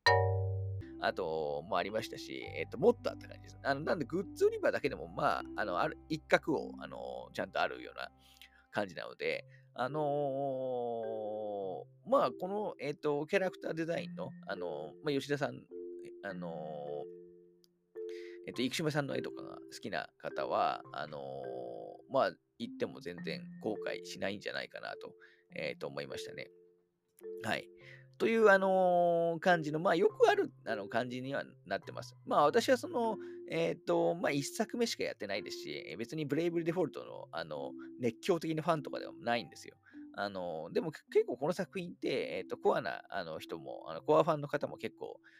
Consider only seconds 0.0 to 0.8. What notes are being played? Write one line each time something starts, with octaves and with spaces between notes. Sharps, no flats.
G2 A#4 C#5 D5 F#5 G#5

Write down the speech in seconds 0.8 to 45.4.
あともありましたし、えっ、ー、と、もっとあった感じです。あのなんでグッズ売り場だけでも、まあ、あの、ある一角を、あの、ちゃんとあるような感じなので、あのー、まあ、この、えっ、ー、と、キャラクターデザインの、あのー、まあ、吉田さん、あのえっ、と、生島さんの絵とかが好きな方は、あのまあ、行っても全然後悔しないんじゃないかなと、えっ、と、思いましたね。はい。という、あのー、感じの、まあ、よくあるあの感じにはなってます。まあ、私はその、えっ、ー、と、まあ、一作目しかやってないですし、別にブレイブルデフォルトの、あの、熱狂的なファンとかではないんですよ。あの、でも結構この作品って、えっ、ー、と、コアなあの人も、あのコアファンの方も結構、